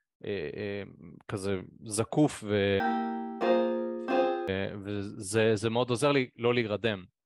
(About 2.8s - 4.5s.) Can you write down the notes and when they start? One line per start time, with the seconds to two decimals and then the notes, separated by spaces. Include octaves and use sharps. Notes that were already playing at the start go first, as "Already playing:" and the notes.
Already playing: A#3 E4 G4 A#4
3.41 A#3 F4 G#4 C5
4.08 C4 F4 G#4 C5